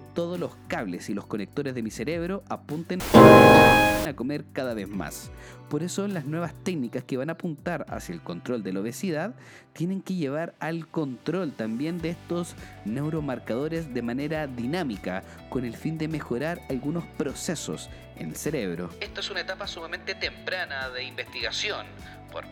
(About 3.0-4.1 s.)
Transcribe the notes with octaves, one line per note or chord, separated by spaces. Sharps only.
E2 A2 C3 D#3 G#3 C4 F5 G#5
D#4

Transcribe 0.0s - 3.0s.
todos los cables y los conectores de mi cerebro apunten